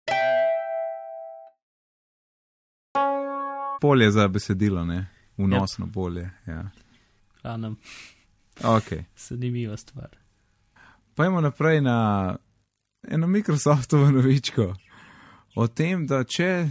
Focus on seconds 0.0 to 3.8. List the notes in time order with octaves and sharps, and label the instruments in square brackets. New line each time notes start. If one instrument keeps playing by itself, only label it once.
[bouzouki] E5 G5
[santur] C#4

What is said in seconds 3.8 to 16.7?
polje za besedilo, ne? Vnosno yep. polje. Ja. Hranem, Ok. zanimiva stvar. Pojmo naprej na eno Microsoftovo novičko. O tem, da če